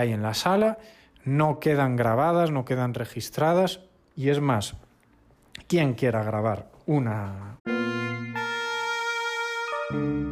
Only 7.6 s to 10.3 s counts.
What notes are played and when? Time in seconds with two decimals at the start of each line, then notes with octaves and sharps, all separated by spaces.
7.67 A#2 B3 F4
8.36 A#4 A5
9.68 D5 D#6
9.90 C#2 D3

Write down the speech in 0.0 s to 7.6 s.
hay en la sala no quedan grabadas, no quedan registradas y es más, quien quiera grabar una,